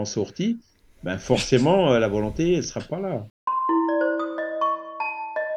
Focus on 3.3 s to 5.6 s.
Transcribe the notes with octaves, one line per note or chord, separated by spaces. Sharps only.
C6
E4
D5
C5
D#6
D#5
C#6
A5
D#5